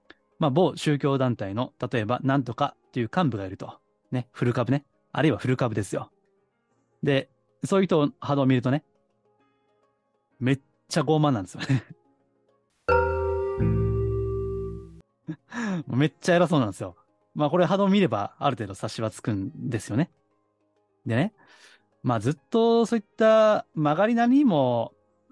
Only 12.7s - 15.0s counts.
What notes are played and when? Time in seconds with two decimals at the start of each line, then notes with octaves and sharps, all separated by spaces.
12.89 E2 G4 B4 C5 A#5
13.58 C2 A2 E3